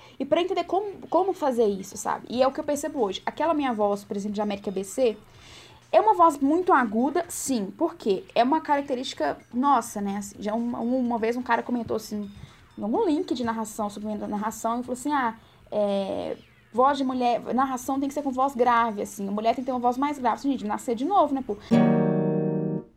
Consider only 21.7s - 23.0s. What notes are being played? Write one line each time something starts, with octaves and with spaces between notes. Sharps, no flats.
D#3 F#3 G3 A#3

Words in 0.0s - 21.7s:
E para entender como, como fazer isso, sabe? E é o que eu percebo hoje. Aquela minha voz, por exemplo, de América BC, é uma voz muito aguda, sim. Por quê? É uma característica nossa, né? Assim, já uma, uma vez um cara comentou assim, em algum link de narração, sobre narração, e falou assim: ah, é, voz de mulher, narração tem que ser com voz grave, assim. A mulher tem que ter uma voz mais grave. Gente, nascer de novo, né, pô?